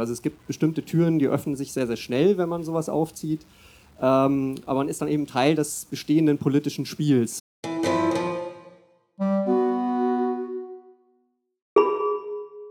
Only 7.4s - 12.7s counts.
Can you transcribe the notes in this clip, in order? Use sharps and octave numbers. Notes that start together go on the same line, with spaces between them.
E3
G2 E3 F3 E4
D#2 F3
G3
B3 F#4
G#4 B5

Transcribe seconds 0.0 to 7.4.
Also es gibt bestimmte Türen, die öffnen sich sehr, sehr schnell, wenn man sowas aufzieht. Ähm, aber man ist dann eben Teil des bestehenden politischen Spiels.